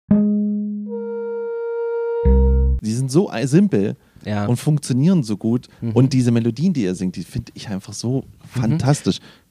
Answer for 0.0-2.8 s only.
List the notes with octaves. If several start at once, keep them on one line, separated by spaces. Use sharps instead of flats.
G#3
A#4
C2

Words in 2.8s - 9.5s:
Die sind so simpel Ja. und funktionieren so gut. Mhm. Und diese Melodien, die er singt, die finde ich einfach so fantastisch.